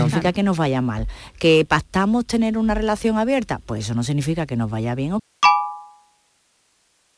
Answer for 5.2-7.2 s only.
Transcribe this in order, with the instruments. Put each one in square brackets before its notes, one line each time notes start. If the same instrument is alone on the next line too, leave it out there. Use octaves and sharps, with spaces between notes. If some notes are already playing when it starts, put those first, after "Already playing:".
[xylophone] G#5 B5 D6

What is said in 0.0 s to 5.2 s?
no significa que nos vaya mal. Que pactamos tener una relación abierta, pues eso no significa que nos vaya bien o